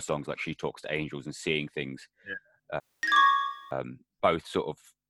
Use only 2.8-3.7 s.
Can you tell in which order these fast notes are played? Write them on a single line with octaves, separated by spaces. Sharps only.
A#6 G#6 D6 C#6